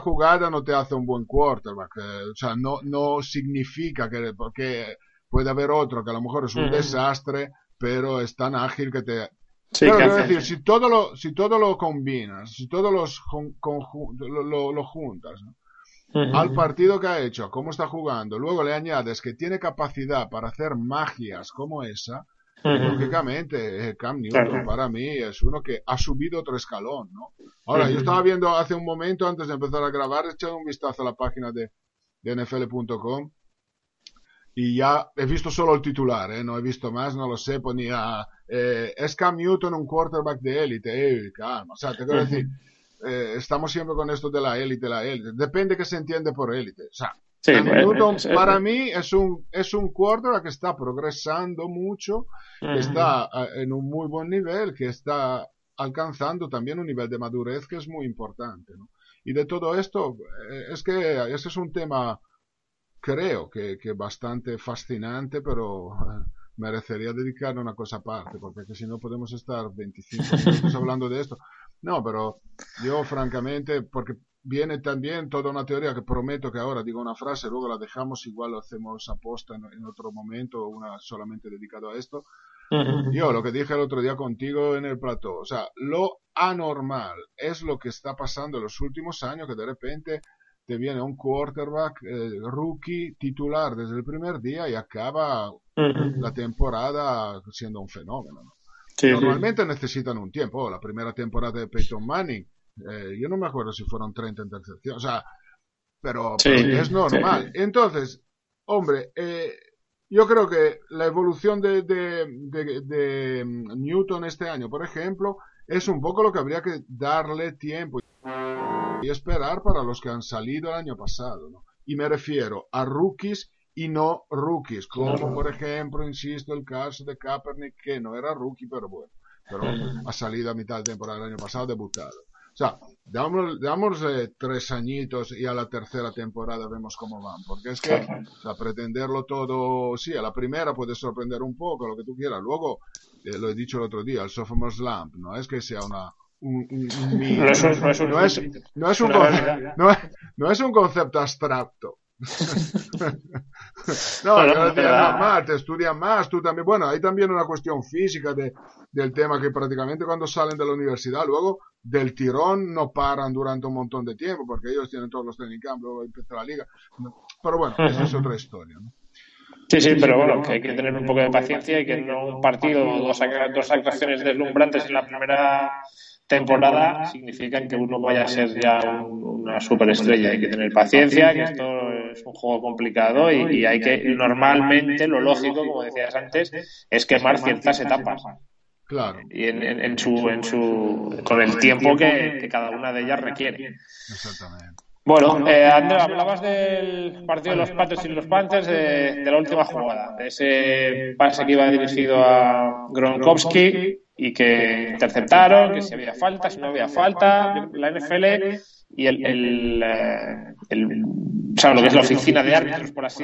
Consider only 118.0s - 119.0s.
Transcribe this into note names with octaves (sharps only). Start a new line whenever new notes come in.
C3
A1 F3 G3 G#3 B3 A#5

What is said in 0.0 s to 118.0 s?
jugada no te hace un buen quarterback. eh, o sea, no, no significa que, porque puede haber otro que a lo mejor es un Ujú. desastre, pero es tan ágil que te, Sí, Claro, quiero decir, si todo lo, si todo lo combinas, si todo los jun- conju- lo, lo- lo juntas, ¿no? Ujú. al partido que ha hecho, a cómo está jugando, luego le añades que tiene capacidad para hacer magias como esa, Ujú. lógicamente eh, Cam Newton Claro. para mí es uno que ha subido otro escalón, ¿no? Ahora, yo Ujú. estaba viendo hace un momento, antes de empezar a grabar, he echado un vistazo a la página de, de NFL.com y ya he visto solo el titular, ¿eh? no he visto más, no lo sé, ponía, eh, es Cam Newton un quarterback de élite, eh, calma, o sea, te quiero decir, eh, estamos siempre con esto de la élite, la élite, depende que se entiende por élite, o sea, Sí, Cam pues, Newton es- es- para mí es un, es un quarterback que está progresando mucho, que Ujú. está eh, en un muy buen nivel, que está alcanzando también un nivel de madurez que es muy importante, ¿no? Y de todo esto, eh, es que ese es un tema, creo que, que bastante fascinante, pero eh, merecería dedicar una cosa aparte, porque que si no podemos estar 25 minutos hablando de esto. No, pero yo francamente, porque viene también toda una teoría que prometo que ahora digo una frase, luego la dejamos, igual lo hacemos aposta en, en otro momento, una solamente dedicado a esto. Yo lo que dije el otro día contigo en el plató, o sea, lo anormal es lo que está pasando en los últimos años, que de repente te viene un quarterback eh, rookie titular desde el primer día y acaba la temporada siendo un fenómeno. ¿no? Sí, sí. Normalmente necesitan un tiempo. Oh, la primera temporada de Peyton Manning, eh, yo no me acuerdo si fueron 30 intercepciones, o sea, pero, Sí, pero es normal. Entonces, hombre, eh, yo creo que la evolución de, de, de- de, mm, Newton este año, por ejemplo, es un poco lo que habría que darle tiempo